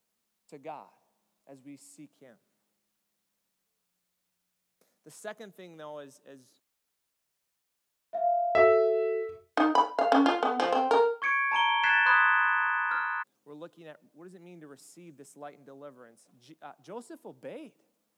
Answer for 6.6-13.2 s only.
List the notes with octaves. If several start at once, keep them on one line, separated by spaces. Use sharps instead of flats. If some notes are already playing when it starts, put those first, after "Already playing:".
E5 F5
F#4 A4 E5
D#4
B5
F5
C#4
F4
B3
F3
C4
A#4
C#6 G#6 C#7 D7
A5 A#5 D7 G7
F#6 G#6 A6 B6 C7 E7
B5 C6 D#6 F#6 G#6 B6
F6